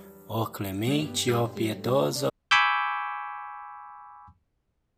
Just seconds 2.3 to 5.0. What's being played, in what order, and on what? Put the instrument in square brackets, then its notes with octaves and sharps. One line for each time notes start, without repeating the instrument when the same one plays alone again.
[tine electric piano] G#5 B5 C#6 D6 E6 G6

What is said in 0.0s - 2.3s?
Ó clemente, ó piedosa,